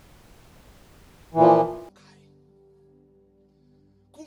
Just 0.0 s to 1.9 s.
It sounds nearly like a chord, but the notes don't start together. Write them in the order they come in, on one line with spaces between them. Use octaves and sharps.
E3 A#2 F3 A#3